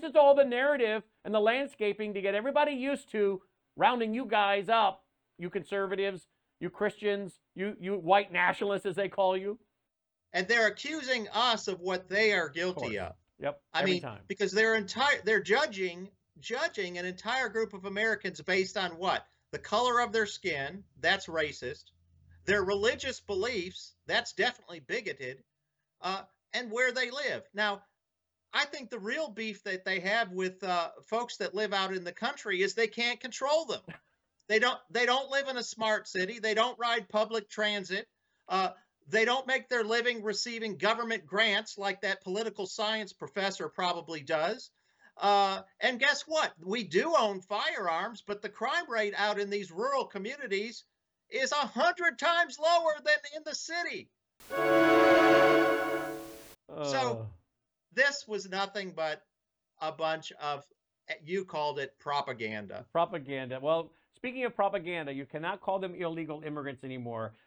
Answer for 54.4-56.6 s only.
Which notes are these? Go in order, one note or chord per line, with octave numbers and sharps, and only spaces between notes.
D3 E4 F4 C#5 F#5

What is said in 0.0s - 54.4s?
is all the narrative and the landscaping to get everybody used to rounding you guys up you conservatives you christians you you white nationalists as they call you and they're accusing us of what they are guilty of. yep I mean, time because they're entire they're judging judging an entire group of Americans based on what? The color of their skin, that's racist. Their religious beliefs, that's definitely bigoted. Uh, and where they live. Now, I think the real beef that they have with uh, folks that live out in the country is they can't control them. They don't. They don't live in a smart city. They don't ride public transit. Uh, they don't make their living receiving government grants like that political science professor probably does. Uh, and guess what? We do own firearms, but the crime rate out in these rural communities is a hundred times lower than in the city.